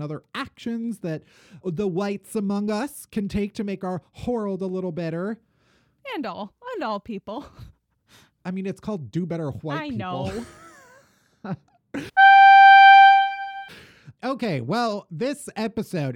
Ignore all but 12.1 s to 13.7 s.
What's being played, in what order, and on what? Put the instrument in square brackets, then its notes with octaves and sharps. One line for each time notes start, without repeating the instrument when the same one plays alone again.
[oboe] G5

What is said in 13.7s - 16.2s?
Okay, well, this episode